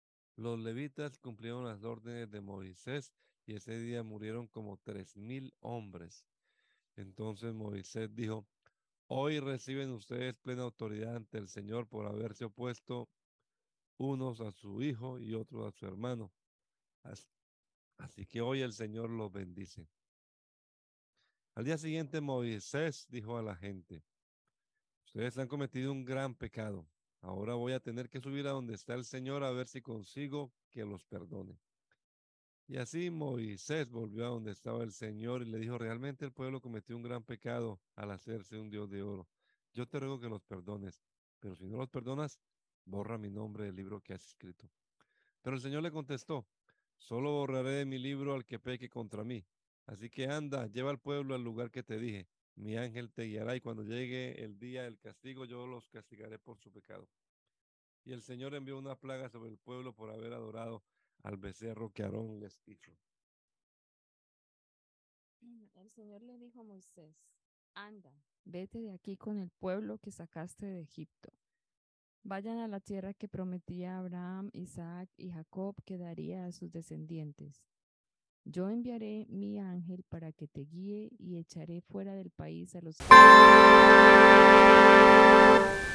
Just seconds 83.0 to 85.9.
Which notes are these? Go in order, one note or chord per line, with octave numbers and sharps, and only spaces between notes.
G3 A3 C4 A4 C6 G6 A6 D7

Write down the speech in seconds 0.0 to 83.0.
Los levitas cumplieron las órdenes de Moisés y ese día murieron como tres mil hombres. Entonces Moisés dijo, Hoy reciben ustedes plena autoridad ante el Señor por haberse opuesto unos a su hijo y otros a su hermano. Así que hoy el Señor los bendice. Al día siguiente Moisés dijo a la gente, ustedes han cometido un gran pecado. Ahora voy a tener que subir a donde está el Señor a ver si consigo que los perdone. Y así Moisés volvió a donde estaba el Señor y le dijo, realmente el pueblo cometió un gran pecado al hacerse un Dios de oro. Yo te ruego que los perdones, pero si no los perdonas, borra mi nombre del libro que has escrito. Pero el Señor le contestó, solo borraré de mi libro al que peque contra mí. Así que anda, lleva al pueblo al lugar que te dije. Mi ángel te guiará y cuando llegue el día del castigo, yo los castigaré por su pecado. Y el Señor envió una plaga sobre el pueblo por haber adorado al becerro que Aarón les hizo. El Señor le dijo a Moisés, anda, vete de aquí con el pueblo que sacaste de Egipto. Vayan a la tierra que prometía Abraham, Isaac y Jacob que daría a sus descendientes. Yo enviaré mi ángel para que te guíe y echaré fuera del país a los